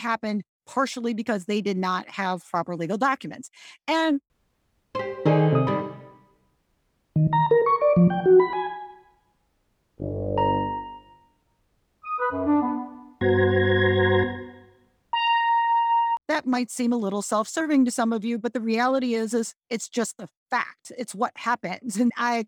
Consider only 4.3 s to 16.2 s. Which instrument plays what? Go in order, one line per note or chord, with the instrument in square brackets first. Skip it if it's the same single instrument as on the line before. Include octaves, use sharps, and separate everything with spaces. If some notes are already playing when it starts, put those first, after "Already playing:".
[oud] G4 C5
[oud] D3 D#4 G#4 [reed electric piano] D#3
[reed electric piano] C3 D#6
[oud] D#3 G3 [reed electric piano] B5
[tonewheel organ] D#3
A#5
A#4
C#6
D5
F3
G5
F#4
B5
G#5
[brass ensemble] G1
[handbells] A#5
[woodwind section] D#6
B4
F#2
D4
B3
[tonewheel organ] G2 B3 F#4 C5 A#5 G#6
[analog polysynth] A#5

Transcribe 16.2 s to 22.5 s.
that might seem a little self-serving to some of you, but the reality is is it's just the fact. It's what happens. And I